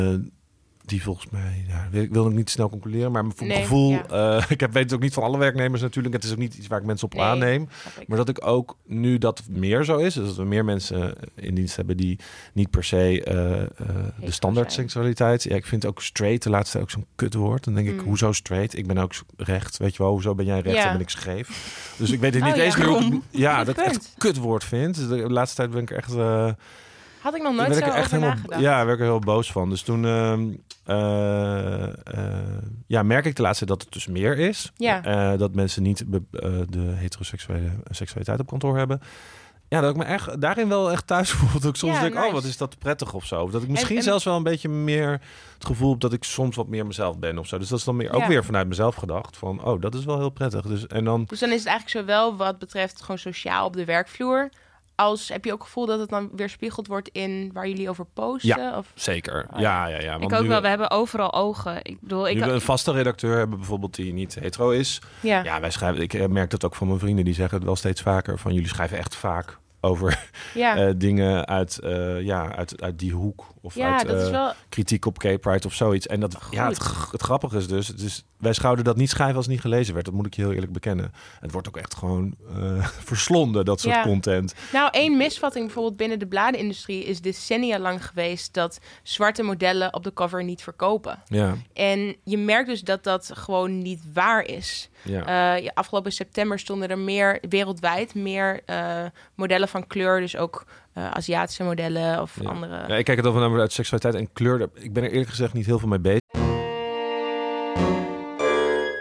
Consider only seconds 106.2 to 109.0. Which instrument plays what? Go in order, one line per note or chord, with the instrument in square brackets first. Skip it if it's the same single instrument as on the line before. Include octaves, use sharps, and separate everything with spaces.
[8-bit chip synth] D#2 A#2 [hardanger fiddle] A#3
[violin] D4
[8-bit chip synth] F2 F#3
[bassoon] D2 [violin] G#4 G#6 [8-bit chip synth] D6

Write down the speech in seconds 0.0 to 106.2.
Die volgens mij, ja, wil- ik wil niet snel concluderen, maar voor mijn gevoel, ja. eh, ik heb, weet het ook niet van alle werknemers natuurlijk. Het is ook niet iets waar ik mensen op Nee. aanneem. Maar dat ik ook nu dat meer zo is, dus dat we meer mensen in dienst hebben die niet per se eh, eh, de standaard seksualiteit. Ja, ik vind ook straight de laatste tijd ook zo'n kutwoord. Dan denk ik, Mm. hoezo straight? Ik ben ook recht, weet je wel. Hoezo ben jij recht Ja. en ben ik scheef? Dus ik weet het Oh, niet eens meer hoe ik-? Ja, dat ik echt een kutwoord vind. Dus de laatste tijd ben ik er echt... Had ik nog nooit zo er echt over helemaal, nagedacht. ja, werd ik er heel boos van. Dus toen ehm, eh, eh, ja, merk ik de laatste dat het dus meer is. Ja. Eh, dat mensen niet eh, de heteroseksuele seksualiteit op kantoor hebben. Ja, dat ik me echt daarin wel echt thuis voel. Dat ik soms Ja, denk, oh, wat is dat prettig of zo. Of dat ik misschien en- zelfs wel een beetje meer het gevoel heb dat ik soms wat meer mezelf ben of zo. Dus dat is dan meer, ook weer vanuit mezelf gedacht. Van, oh, dat is wel heel prettig. Dus, en dan, Dus dan is het eigenlijk zowel wat betreft gewoon sociaal op de werkvloer... als heb je ook het gevoel dat het dan weer spiegeld wordt in waar jullie over posten? Of... zeker. Oh, ja, ja, ja. ik want ook nu, wel, we hebben overal ogen. Ik bedoel, ik, nu we een vaste redacteur hebben bijvoorbeeld die niet hetero is. Ja. Ja, wij schrijven. Ik eh, merk dat ook van mijn vrienden. Die zeggen het wel steeds vaker. Van jullie schrijven echt vaak over ja. eh, dingen uit, eh, ja, uit, uit die hoek. Of ja, uit dat is eh, wel... kritiek op gay pride of zoiets. En dat, ja, het, het grappige is dus, wij zouden dat niet schrijven als het niet gelezen werd. Dat moet ik je heel eerlijk bekennen. Het wordt ook echt gewoon eh, verslonden, dat soort Ja. content. Nou, één misvatting bijvoorbeeld binnen de bladenindustrie is decennia lang geweest dat zwarte modellen op de cover niet verkopen. Ja, En je merkt dus dat dat gewoon niet waar is. ja. Eh, afgelopen september stonden er meer wereldwijd meer modellen van kleur, dus ook eh, Aziatische modellen of Ja. andere. Ja, ik kijk het over namelijk uit seksualiteit en kleur. Ik ben er eerlijk gezegd niet heel veel mee bezig.